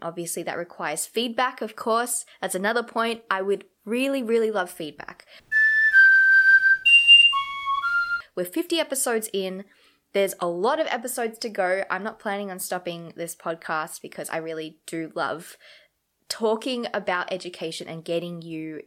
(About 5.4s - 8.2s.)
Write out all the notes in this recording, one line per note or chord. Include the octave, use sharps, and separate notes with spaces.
A6
G6
F7
C#6
F6